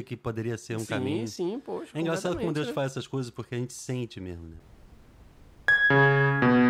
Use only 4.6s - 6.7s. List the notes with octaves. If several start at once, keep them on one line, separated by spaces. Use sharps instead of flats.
G#6
C#3
B2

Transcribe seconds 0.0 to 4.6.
que poderia ser um sim, caminho? sim, poxa. É engraçado como Deus né? faz essas coisas, porque a gente sente mesmo, né?